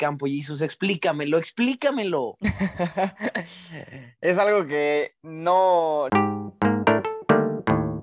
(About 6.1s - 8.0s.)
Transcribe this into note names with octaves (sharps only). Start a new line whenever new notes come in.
G#2 G4
G#2 A#3
A2 A3 D4 A#4
A4
D3 D#3 G3 A3 A#3
D#2 A2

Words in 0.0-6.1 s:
campo, Jesus? Explícamelo, explícamelo. Es algo que no,